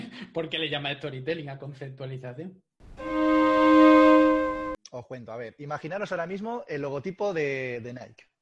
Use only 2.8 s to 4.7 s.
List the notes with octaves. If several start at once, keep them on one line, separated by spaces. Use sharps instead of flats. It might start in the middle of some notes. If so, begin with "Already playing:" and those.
D#4 C5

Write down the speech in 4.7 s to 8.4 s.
Os cuento, a ver, imaginaros ahora mismo el logotipo de, de Nike,